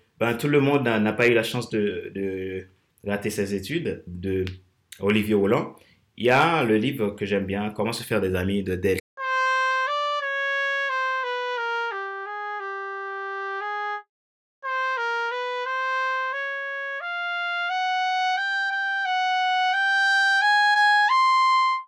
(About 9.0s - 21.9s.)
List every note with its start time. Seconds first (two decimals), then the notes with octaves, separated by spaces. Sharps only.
9.19 C5
9.88 D5
10.21 C#5
10.89 C5
11.23 B4
11.57 A#4
11.92 G4
12.26 G#4
12.60 G4
13.61 G#4
14.64 C5
14.97 A#4
15.31 B4
15.66 C5
16.33 C#5
17.01 F5
17.70 F#5
18.37 G5
18.71 G5
19.05 F#5
19.73 G5
20.41 G#5
20.75 G#5
21.09 C6